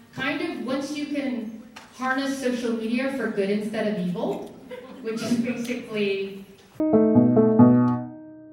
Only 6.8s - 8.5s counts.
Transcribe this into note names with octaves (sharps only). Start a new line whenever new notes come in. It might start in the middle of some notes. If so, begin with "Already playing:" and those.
Already playing: D#4
A3
B2
A3
B2